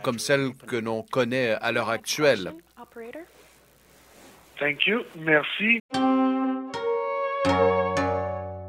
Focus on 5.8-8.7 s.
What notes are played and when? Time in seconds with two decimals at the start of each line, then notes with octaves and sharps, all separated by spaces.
5.94 C4 G4
6.74 A#4 C#5
7.45 F#2 A#4
7.97 F#2 D5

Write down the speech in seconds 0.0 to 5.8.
comme celle que l'on connaît à l'heure actuelle. Merci.